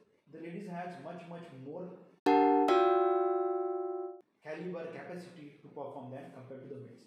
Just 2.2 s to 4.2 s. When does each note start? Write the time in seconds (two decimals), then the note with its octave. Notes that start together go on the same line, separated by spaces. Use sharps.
2.26 D4 G4 A#4 F#5 A5
2.68 F4 F#4 D5 F5 G5 E6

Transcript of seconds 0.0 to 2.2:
the ladies has much much more